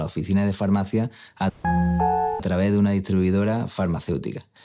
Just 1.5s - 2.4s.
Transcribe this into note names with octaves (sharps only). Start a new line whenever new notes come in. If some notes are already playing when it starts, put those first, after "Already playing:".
D#2 F3 G#5 G#6
A4 F#5 G#5 A5